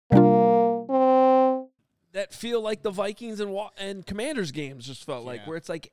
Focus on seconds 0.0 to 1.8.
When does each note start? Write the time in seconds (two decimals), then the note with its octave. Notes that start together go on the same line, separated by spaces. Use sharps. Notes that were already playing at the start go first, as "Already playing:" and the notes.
0.12 C3 G3 A#3 D4 F4
0.90 C4